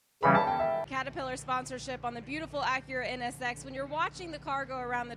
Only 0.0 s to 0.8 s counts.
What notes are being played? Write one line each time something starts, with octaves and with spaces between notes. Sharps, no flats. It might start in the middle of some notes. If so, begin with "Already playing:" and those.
C#3 E3 G3 C#4 B5
A5
G5
E5